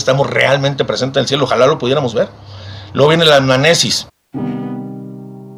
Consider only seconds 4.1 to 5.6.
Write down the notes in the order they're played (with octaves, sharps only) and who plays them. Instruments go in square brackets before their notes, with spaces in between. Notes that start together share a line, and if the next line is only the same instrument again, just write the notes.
[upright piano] C3 D#3 G3 [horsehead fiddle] B3